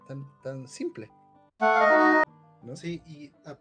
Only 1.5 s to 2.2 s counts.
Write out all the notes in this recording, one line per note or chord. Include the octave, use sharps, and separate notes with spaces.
A3 F#5
F5
D#5
D#4 F#4
D#5